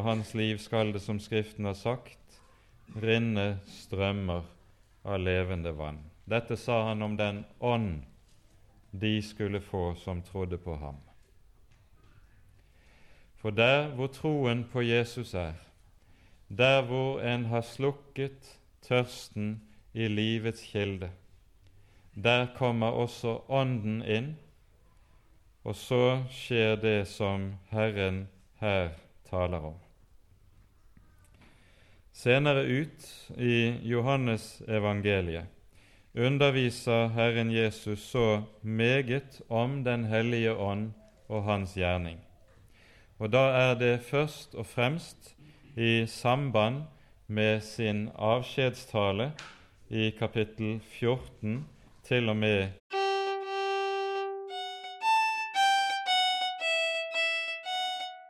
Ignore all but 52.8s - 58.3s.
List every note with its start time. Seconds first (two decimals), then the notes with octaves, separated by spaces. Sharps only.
52.92 G4
53.44 G4
54.50 F#5
55.03 A5
55.55 G5
56.07 F#5
56.60 E5
57.13 E5
57.65 F#5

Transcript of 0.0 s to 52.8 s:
hans liv skal det, som Skriften har sagt, rinne strømmer av levende vann. Dette sa han om den ånd de skulle få som trodde på ham. For der hvor troen på Jesus er, der hvor en har slukket tørsten i livets kilde, der kommer også Ånden inn, og så skjer det som Herren her taler om. Senere ut i Johannes evangeliet underviser Herren Jesus så meget om Den hellige ånd og hans gjerning. Og da er det først og fremst i samband med sin avskjedstale i kapittel 14 til og med